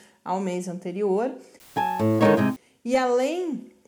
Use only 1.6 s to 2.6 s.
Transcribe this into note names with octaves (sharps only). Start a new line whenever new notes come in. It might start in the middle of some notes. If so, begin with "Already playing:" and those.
F#3 G#5 A5
A2
D3 D#3 G#3 C4 D#4 C#5
C3 G#3 D#4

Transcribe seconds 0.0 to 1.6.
ao mês anterior.